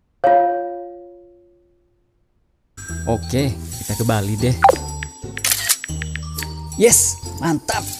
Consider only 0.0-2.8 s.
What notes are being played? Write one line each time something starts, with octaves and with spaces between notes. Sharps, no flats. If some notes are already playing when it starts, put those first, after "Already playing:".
F4 C#5 F5